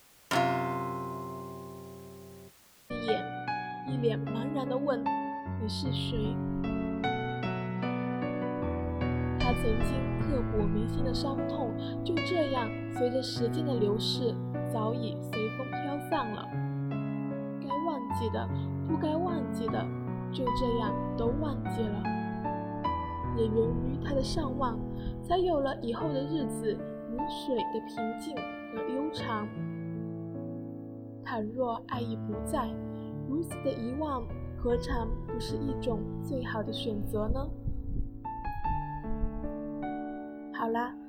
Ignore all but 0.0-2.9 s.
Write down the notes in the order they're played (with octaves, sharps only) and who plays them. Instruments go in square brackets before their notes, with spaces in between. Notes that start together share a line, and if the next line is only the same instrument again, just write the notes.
[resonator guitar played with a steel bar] F#2 C3 F4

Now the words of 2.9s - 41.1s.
眼，一脸茫然地问：“你是谁？”他曾经刻骨铭心的伤痛，就这样随着时间的流逝。早已随风飘散了，该忘记的，不该忘记的，就这样都忘记了。也源于他的上忘，才有了以后的日子如水的平静和悠长。倘若爱已不在，如此的遗忘，何尝不是一种最好的选择呢？好啦，